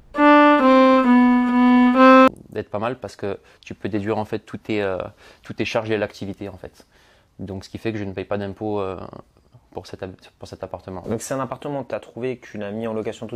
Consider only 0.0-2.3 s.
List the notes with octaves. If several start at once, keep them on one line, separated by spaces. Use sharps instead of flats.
D4
C4
B3
B3
C4